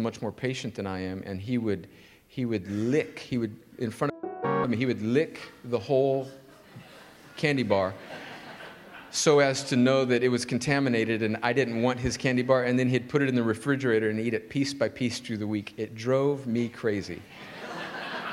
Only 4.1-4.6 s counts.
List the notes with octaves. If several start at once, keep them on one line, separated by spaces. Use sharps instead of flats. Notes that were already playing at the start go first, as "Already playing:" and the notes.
Already playing: E4
F#4
C#3 G3 A#3 C#4 A#4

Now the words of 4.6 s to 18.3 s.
of me, he would lick the whole candy bar so as to know that it was contaminated and I didn't want his candy bar, and then he'd put it in the refrigerator and eat it piece by piece through the week. It drove me crazy.